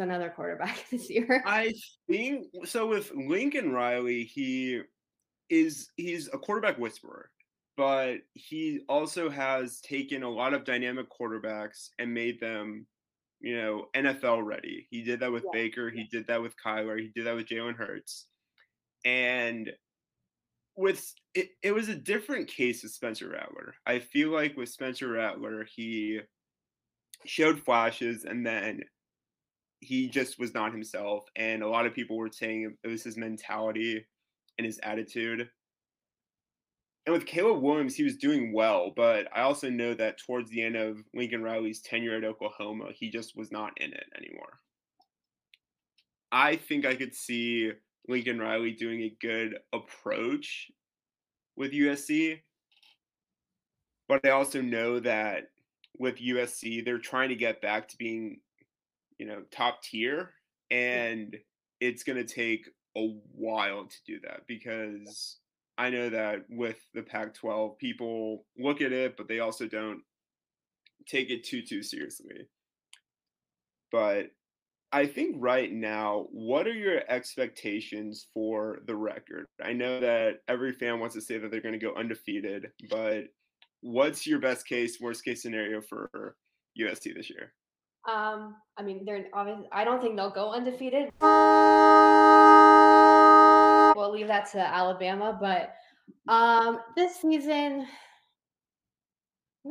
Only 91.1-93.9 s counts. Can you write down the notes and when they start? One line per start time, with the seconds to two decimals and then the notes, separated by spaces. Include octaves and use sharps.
91.22 D#4 G#4